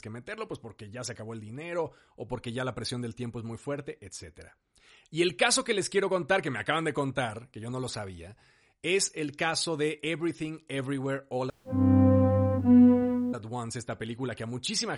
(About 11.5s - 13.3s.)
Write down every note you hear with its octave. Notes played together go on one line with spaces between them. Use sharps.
G2 C4
B3